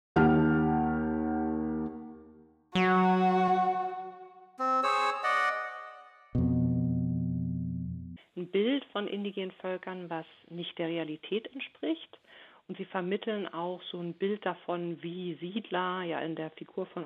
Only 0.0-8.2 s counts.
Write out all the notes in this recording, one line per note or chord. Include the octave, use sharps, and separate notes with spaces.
D#2 D#3 G4 F#5 A5 F6
F#3 F#4
C4
G#4 C5 C#5 E6
D5 D#5 F#5
F2 B2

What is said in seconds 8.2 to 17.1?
ein Bild von indigenen Völkern, was nicht der Realität entspricht. Und sie vermitteln auch so ein Bild davon, wie Siedler ja in der Figur von